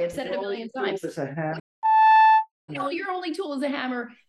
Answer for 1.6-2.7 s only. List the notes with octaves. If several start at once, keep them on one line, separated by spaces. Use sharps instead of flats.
A5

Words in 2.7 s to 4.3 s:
No, your only tool is a hammer.